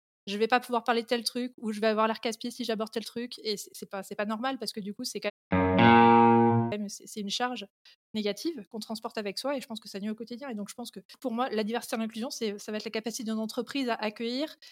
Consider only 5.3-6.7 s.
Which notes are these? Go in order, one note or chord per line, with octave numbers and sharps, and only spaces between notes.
F#2
A#2